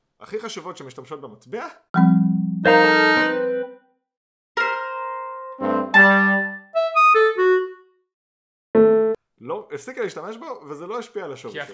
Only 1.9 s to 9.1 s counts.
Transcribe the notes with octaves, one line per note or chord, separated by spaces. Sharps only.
F3 G3 C4
D#4 A#4 C5 F5 A#5
A4 F6
C4 B4
A#4 C5
G2 A3 C4
G3 A5
E5
D#6
A4
F#4
A3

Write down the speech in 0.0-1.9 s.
הכי חשובות שמשתמשות במטבע,